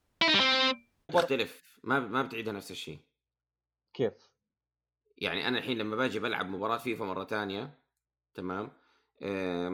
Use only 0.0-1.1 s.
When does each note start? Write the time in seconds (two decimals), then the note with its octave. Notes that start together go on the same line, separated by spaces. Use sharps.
0.22 E4
0.28 D#4
0.34 G3
0.40 C4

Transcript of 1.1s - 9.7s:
بتختلف. ما ما بتعيدها نفس الشيء. كيف؟ يعني أنا الحين لما باجي بلعب مباراة فيفا مرة ثانية تمام؟